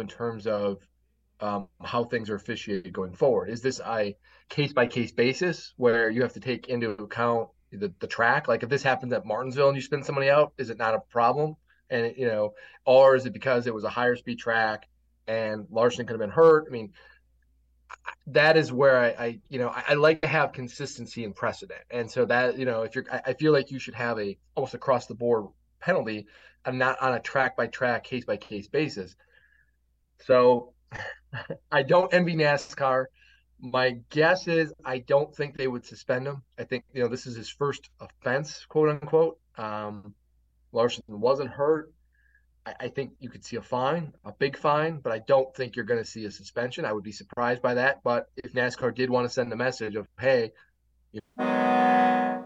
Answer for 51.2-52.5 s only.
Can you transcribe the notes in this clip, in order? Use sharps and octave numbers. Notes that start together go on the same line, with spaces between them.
B2 D#3 F#3 G#3 B3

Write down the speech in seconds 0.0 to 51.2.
in terms of um, how things are officiated going forward? Is this a case by case basis where you have to take into account the, the track? Like if this happens at Martinsville and you spin somebody out, is it not a problem? and you know, or is it because it was a higher speed track and Larson could have been hurt? I mean, that is where I, I you know, I, I, like to have consistency and precedent, and so that you know, if you're, I, I feel like you should have a almost across the board penalty, and not on a track by track, case by case basis. So, I don't envy NASCAR. My guess is I don't think they would suspend him. I think you know this is his first offense, quote unquote. Um, Larson wasn't hurt. I, I think you could see a fine, a big fine, but I don't think you're going to see a suspension. I would be surprised by that. But if NASCAR did want to send a message of, hey, you